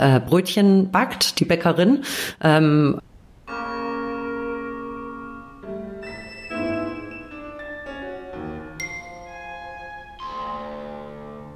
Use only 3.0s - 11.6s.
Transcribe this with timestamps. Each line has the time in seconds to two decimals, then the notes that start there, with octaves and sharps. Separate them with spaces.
3.48 C#3 A#3 A#4 C#6 D6 F6
5.63 G3 A3
6.03 A6 B6 E7
6.50 G#2 B3 E4
7.11 E7
7.31 D4
7.59 A6
7.86 C#4
8.02 F#4
8.33 D#2
8.80 F3 C7
9.28 G#5
10.20 D2 C6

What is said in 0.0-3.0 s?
äh, Brötchen backt, die Bäckerin, ähm,